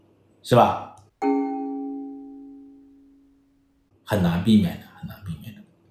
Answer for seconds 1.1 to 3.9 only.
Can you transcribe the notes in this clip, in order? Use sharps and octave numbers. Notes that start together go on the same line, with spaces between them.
C#4 E4 G#4 G5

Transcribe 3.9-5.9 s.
很难避免的，很难避免的。